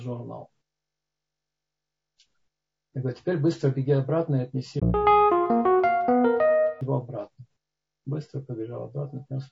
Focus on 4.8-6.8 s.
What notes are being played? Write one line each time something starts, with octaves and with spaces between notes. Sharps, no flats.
A#1
G#4
G#4
F4
A#3
F#4
F5
B3
A#4
D#5